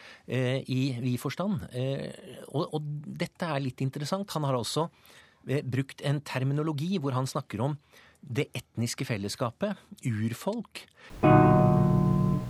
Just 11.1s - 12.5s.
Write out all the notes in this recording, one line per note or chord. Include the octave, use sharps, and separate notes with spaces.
B1 A#2 D3 D#3 D#4 F#4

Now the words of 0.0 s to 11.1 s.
eh, i vid forstand. Eh, og, og, dette er litt interessant. Han har også eh, brukt en terminologi hvor han snakker om det etniske fellesskapet, urfolk.